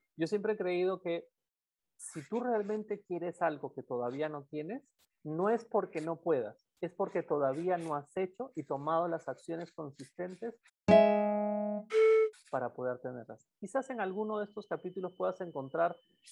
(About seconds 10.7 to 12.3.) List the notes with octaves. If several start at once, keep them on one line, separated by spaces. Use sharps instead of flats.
G#3 E5
A4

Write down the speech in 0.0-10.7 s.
Yo siempre he creído que si tú realmente quieres algo que todavía no tienes, no es porque no puedas, es porque todavía no has hecho y tomado las acciones consistentes